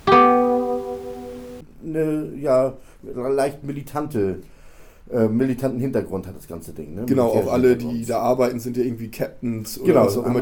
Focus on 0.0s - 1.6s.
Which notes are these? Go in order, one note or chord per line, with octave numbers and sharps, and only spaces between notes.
B3 G4